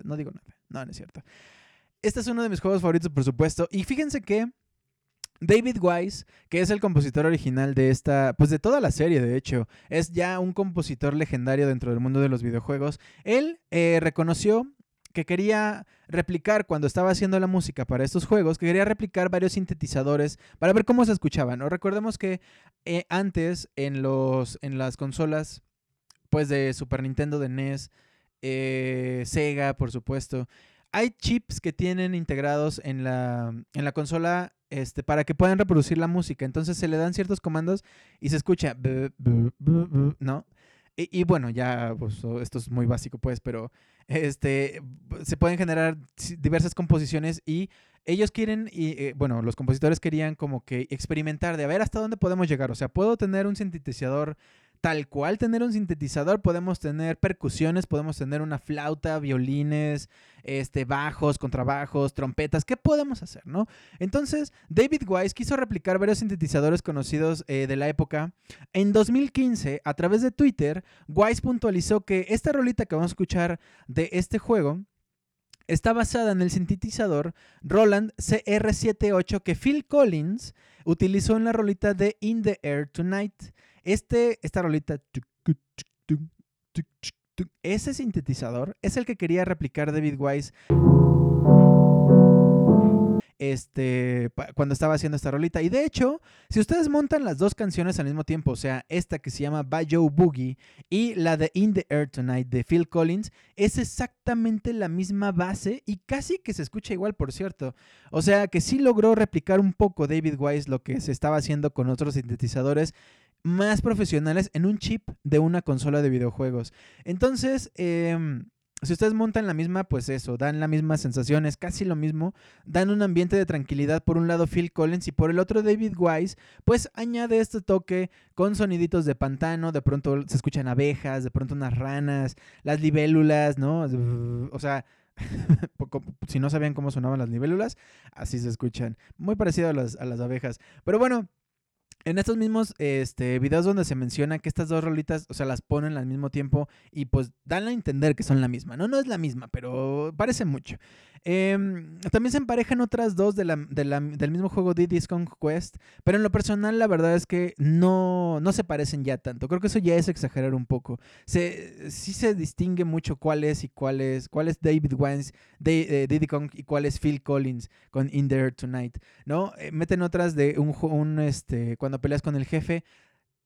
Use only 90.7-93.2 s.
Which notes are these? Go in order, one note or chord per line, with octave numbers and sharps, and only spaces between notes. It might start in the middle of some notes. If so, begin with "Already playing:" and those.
Already playing: E2 C#3 F3
E2 C#3 F3
D3 F#3 B3
D3 F#3 B3
G#2 F3 A3